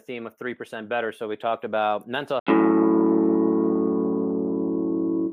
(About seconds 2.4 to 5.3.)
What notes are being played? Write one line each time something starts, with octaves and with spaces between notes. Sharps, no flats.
F#2 A2